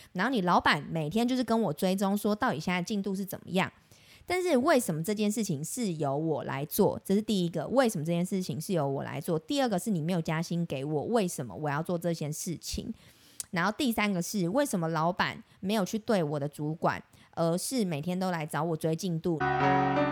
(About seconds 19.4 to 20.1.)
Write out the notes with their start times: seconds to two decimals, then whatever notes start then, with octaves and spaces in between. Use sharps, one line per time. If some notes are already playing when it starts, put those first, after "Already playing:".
Already playing: C#2 F#4
19.60 C#3 F#3
19.96 D4